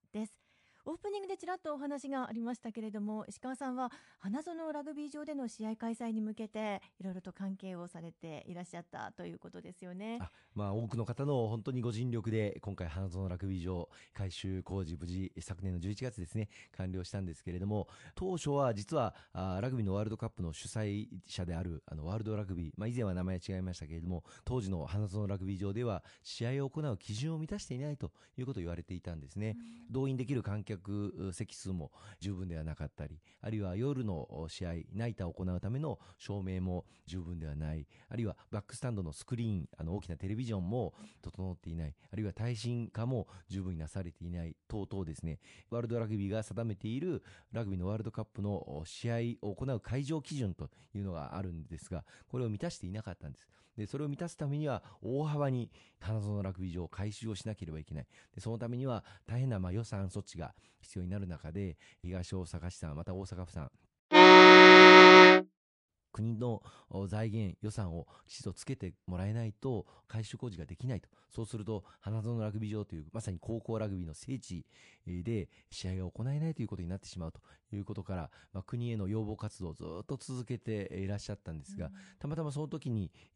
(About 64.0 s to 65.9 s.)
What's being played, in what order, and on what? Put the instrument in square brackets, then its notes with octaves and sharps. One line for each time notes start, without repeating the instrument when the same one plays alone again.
[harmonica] F#3 D#4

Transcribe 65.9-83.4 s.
国の財源、予算をきちんとつけてもらえないと、改修工事ができないと。そうすると、花園ラグビー場という、まさに高校ラグビーの聖地で試合が行えないということになってしまうということから、まあ、国への要望活動をずっと続けていらっしゃったんですが、うん、たまたまその時に、